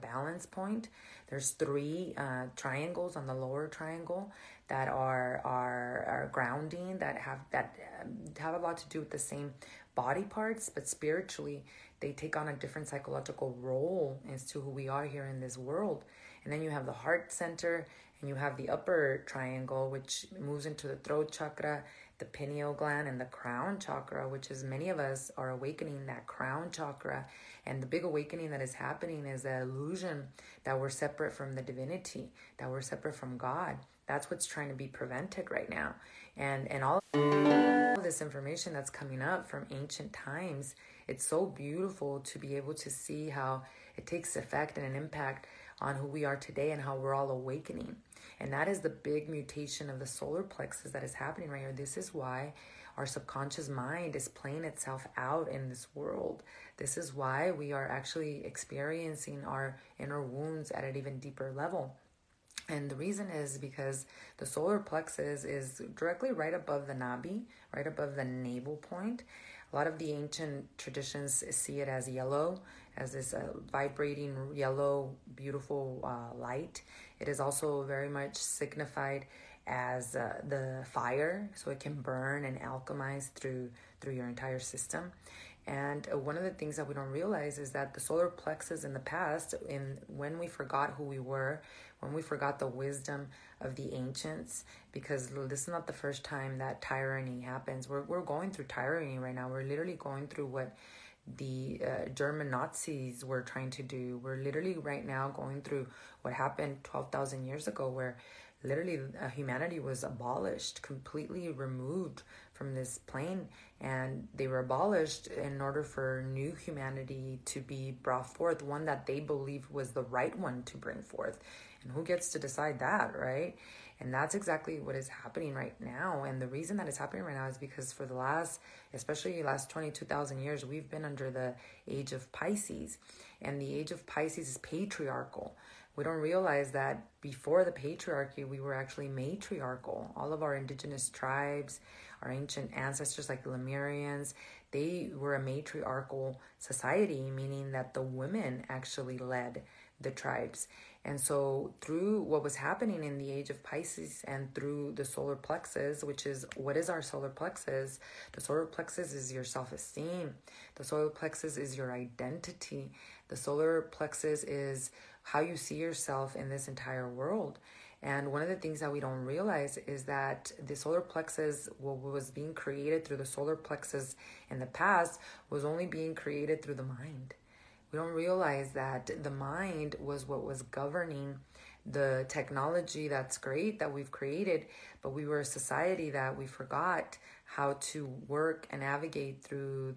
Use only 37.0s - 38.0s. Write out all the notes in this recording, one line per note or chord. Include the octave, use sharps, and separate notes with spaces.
D3
G3
D4
B3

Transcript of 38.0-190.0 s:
of this information that's coming up from ancient times it's so beautiful to be able to see how it takes effect and an impact on who we are today and how we're all awakening. And that is the big mutation of the solar plexus that is happening right here. This is why our subconscious mind is playing itself out in this world. This is why we are actually experiencing our inner wounds at an even deeper level. And the reason is because the solar plexus is directly right above the nabhi, right above the navel point. A lot of the ancient traditions see it as yellow, as this uh, vibrating yellow, beautiful uh, light. It is also very much signified as uh, the fire, so it can burn and alchemize through through your entire system. And one of the things that we don't realize is that the solar plexus in the past, in when we forgot who we were, when we forgot the wisdom of the ancients, because this is not the first time that tyranny happens. We're we're going through tyranny right now. We're literally going through what the uh, German Nazis were trying to do. We're literally right now going through what happened 12,000 years ago, where literally uh, humanity was abolished, completely removed from this plane, and they were abolished in order for new humanity to be brought forth, one that they believed was the right one to bring forth. And who gets to decide that, right? And that's exactly what is happening right now. And the reason that it's happening right now is because for the last, especially last 22,000 years, we've been under the age of Pisces. And the age of Pisces is patriarchal we don't realize that before the patriarchy, we were actually matriarchal. All of our indigenous tribes, our ancient ancestors like the Lemurians, they were a matriarchal society, meaning that the women actually led the tribes. And so, through what was happening in the age of Pisces and through the solar plexus, which is what is our solar plexus? The solar plexus is your self esteem, the solar plexus is your identity, the solar plexus is how you see yourself in this entire world. And one of the things that we don't realize is that the solar plexus, what was being created through the solar plexus in the past, was only being created through the mind We don't realize that the mind was what was governing the technology that's great that we've created, but we were a society that we forgot how to work and navigate through